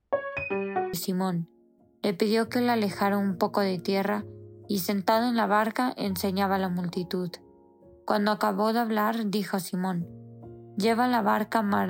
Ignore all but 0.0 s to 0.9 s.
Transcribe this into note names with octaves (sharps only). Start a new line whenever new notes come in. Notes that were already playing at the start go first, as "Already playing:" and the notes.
C#5
D#7
G3
F#4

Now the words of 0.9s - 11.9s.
Simón. Le pidió que la alejara un poco de tierra y sentado en la barca enseñaba a la multitud. Cuando acabó de hablar, dijo a Simón, Lleva la barca mar